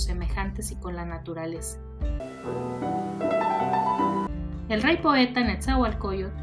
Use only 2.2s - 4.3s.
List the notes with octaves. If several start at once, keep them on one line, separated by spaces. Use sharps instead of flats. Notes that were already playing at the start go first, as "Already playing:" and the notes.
Already playing: C2 E5
E2 B2 F#3 A3
G2 E3 G3 F#5
G2 F#3 A3 E5
E5
A5
G5
C2 C3 G3 F#5
A5
B5
G2 E3 G3 B5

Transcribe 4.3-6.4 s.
El rey poeta Netzahualcoyot